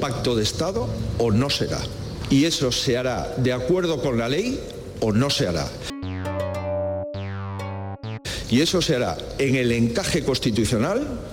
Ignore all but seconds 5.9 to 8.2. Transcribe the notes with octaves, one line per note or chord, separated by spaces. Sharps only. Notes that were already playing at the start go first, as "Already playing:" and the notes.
Already playing: C#4
F#2
D4
C#4
D4
G2
C#4
A2